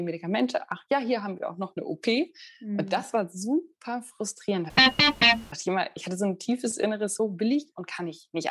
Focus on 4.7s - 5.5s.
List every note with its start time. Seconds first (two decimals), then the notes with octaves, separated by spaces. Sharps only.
4.78 C4
5.00 D4
5.22 A#3